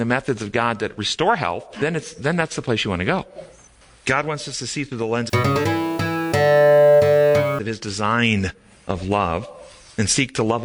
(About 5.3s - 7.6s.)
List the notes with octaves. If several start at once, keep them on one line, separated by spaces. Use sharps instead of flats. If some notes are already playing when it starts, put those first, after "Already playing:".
B2
C#3
D3
E3
E3
D3
D3
C#3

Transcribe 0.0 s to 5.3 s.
the methods of God that restore health, then it's then that's the place you want to go. God wants us to see through the lens